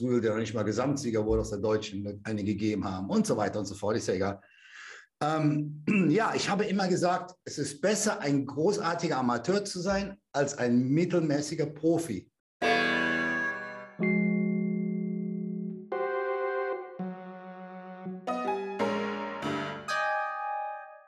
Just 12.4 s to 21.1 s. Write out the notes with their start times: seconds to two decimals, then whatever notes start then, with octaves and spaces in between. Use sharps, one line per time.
12.62 E2 B2 G3 A4 C#5 F5
13.99 F3 G#3 F#4 C7
15.92 F#4 G4 C5
16.99 F#3
18.27 B3 D#5
18.45 G3 G#5
18.79 A#1 G#3 C#4 A#4
19.42 D2 G2
19.88 D5 D#5 G5 G#5 D#6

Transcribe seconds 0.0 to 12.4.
Rühl, der noch nicht mal Gesamtsieger wurde aus der Deutschen, eine gegeben haben und so weiter und so fort. Ist ja egal. Ähm, ja, ich habe immer gesagt, es ist besser, ein großartiger Amateur zu sein, als ein mittelmäßiger Profi.